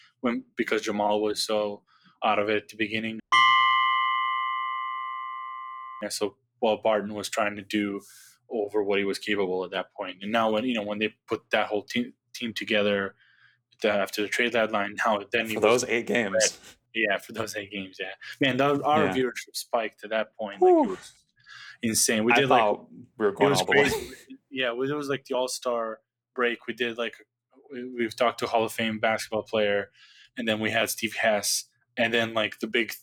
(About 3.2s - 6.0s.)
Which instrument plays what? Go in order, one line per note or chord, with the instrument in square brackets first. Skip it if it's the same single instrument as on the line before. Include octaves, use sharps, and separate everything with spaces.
[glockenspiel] C6 D6 B6 C7 F#7 G7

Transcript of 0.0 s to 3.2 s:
when because Jamal was so out of it at the beginning.